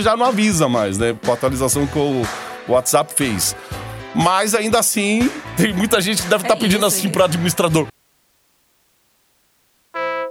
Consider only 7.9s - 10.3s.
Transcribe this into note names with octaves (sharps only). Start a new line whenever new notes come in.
E4 C5